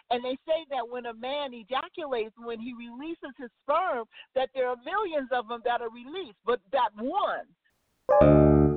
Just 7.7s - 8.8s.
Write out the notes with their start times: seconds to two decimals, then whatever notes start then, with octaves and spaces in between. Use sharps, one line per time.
8.09 C5 D5 G#5
8.21 D2 D#5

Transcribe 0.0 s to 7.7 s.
And they say that when a man ejaculates, when he releases his sperm, that there are millions of them that are released, but that one